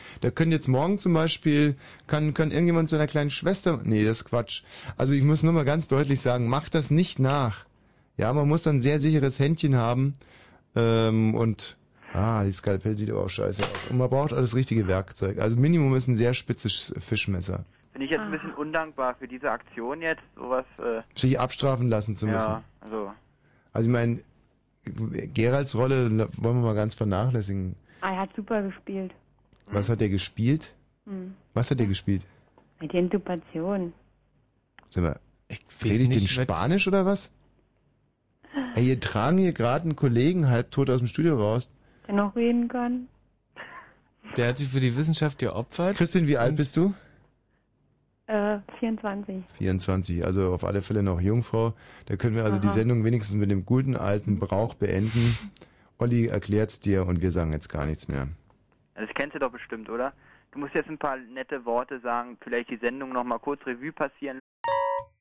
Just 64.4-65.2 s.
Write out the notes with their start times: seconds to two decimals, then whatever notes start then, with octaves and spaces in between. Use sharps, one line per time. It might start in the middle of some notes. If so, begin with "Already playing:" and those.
64.64 A#5
64.68 C#5
64.72 B5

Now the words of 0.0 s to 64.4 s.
Da können jetzt morgen zum Beispiel, kann, kann irgendjemand seiner kleinen Schwester, nee, das ist Quatsch. Also ich muss nur mal ganz deutlich sagen, macht das nicht nach. Ja, man muss dann ein sehr sicheres Händchen haben, ähm, und, ah, die Skalpell sieht aber auch scheiße aus. Und man braucht auch das richtige Werkzeug. Also Minimum ist ein sehr spitzes Fischmesser. Finde ich jetzt ein bisschen undankbar für diese Aktion jetzt, sowas, äh, Sich abstrafen lassen zu müssen. ja, also, Also ich meine, Geralds Rolle wollen wir mal ganz vernachlässigen. Ah, er hat super gespielt. Was hat er gespielt? Hm. Was hat er gespielt? Mit der Intubation. Sag mal, weiß rede ich den Spanisch oder was? Ey, hier tragen hier gerade einen Kollegen halbtot aus dem Studio raus. Der noch reden kann. Der hat sich für die Wissenschaft geopfert. Christian, wie alt bist du? Äh, 24. 24, also auf alle Fälle noch Jungfrau. Da können wir also die Aha. Sendung wenigstens mit dem guten alten Brauch beenden. Olli erklärt's dir und wir sagen jetzt gar nichts mehr. das kennst du doch bestimmt, oder? Du musst jetzt ein paar nette Worte sagen, vielleicht die Sendung nochmal kurz Revue passieren